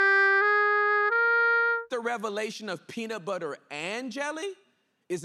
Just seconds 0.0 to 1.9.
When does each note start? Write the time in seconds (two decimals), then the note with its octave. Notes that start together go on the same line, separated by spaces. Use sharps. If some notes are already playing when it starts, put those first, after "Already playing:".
Already playing: G4
0.42 G#4
1.11 A#4